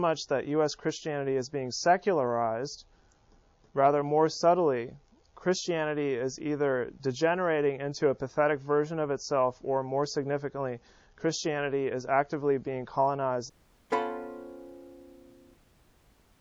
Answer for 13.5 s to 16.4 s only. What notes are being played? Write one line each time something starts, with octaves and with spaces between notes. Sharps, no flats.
B3 C#4 F4 A4 C5 B5